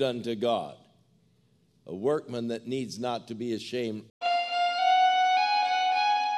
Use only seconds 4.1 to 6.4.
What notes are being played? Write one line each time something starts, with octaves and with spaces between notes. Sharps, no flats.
F5
F5
F#5
G#5
F#5
G#5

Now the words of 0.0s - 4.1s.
unto God a workman that needs not to be ashamed,